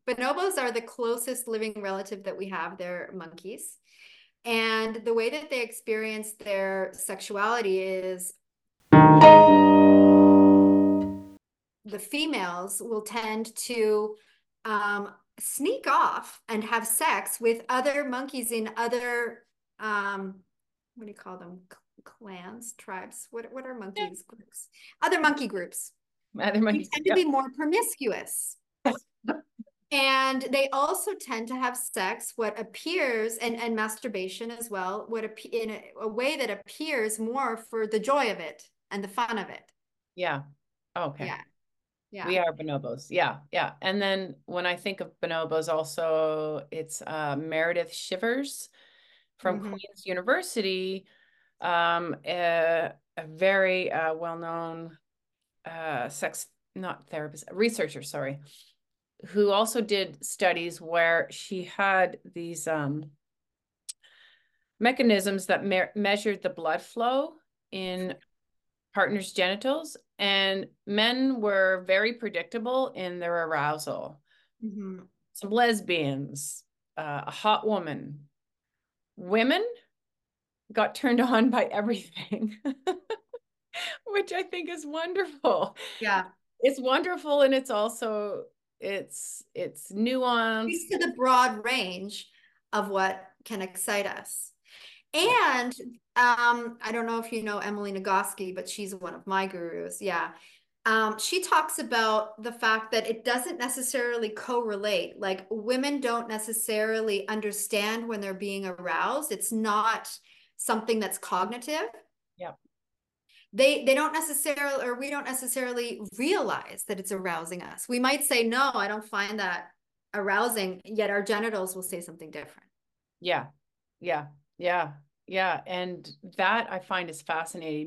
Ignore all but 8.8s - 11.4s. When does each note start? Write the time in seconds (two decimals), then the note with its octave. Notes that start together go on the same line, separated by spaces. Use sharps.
8.93 D2 D#3
9.21 G#2 D#5 A#5
9.48 G2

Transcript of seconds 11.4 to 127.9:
the females will tend to um, sneak off and have sex with other monkeys in other um, what do you call them? Clans, tribes. What what are monkeys groups? Other monkey groups. Other They tend to be more promiscuous. And they also tend to have sex, what appears, and, and masturbation as well, what in a, a way that appears more for the joy of it and the fun of it. Yeah. Okay. Yeah. Yeah. We are bonobos. Yeah. Yeah. And then when I think of bonobos, also it's uh, Meredith Chivers from mm-hmm. Queen's University, um, a, a very uh, well known uh, sex, not therapist, researcher, sorry, who also did studies where she had these um, mechanisms that me- measured the blood flow in partners' genitals, and men were very predictable in their arousal. Mm-hmm. Some lesbians, uh, a hot woman. Women got turned on by everything, which I think is wonderful. Yeah. It's wonderful and it's also it's it's nuanced. It's to the broad range of what can excite us. And um, I don't know if you know Emily Nagoski, but she's one of my gurus. Yeah. Um, she talks about the fact that it doesn't necessarily correlate. Like women don't necessarily understand when they're being aroused. It's not something that's cognitive. Yeah. They they don't necessarily or we don't necessarily realize that it's arousing us. We might say, no, I don't find that arousing, yet our genitals will say something different. Yeah. Yeah. Yeah. Yeah. And that I find is fascinating